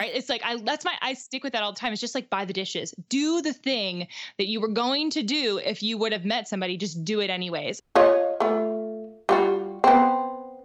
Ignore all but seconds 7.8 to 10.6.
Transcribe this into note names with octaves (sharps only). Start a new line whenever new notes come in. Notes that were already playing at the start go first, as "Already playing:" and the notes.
F4 C#5 D#5
A3 F4
G3 F4 F#4
B3 C4